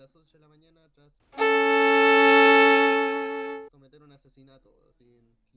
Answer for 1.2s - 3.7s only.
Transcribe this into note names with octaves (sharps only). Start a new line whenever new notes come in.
C#4 A4